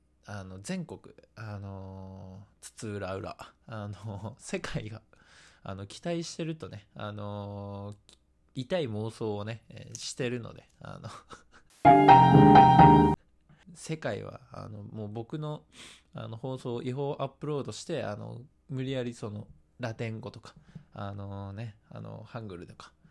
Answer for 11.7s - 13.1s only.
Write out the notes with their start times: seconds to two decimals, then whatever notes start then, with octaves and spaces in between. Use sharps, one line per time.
11.85 D3 G3 F5 G#5
12.08 F1 G5 A#5
12.32 D#2 D3 G#3
12.55 F1 G5 A#5
12.79 D#2 D3 G#3 G5 A#5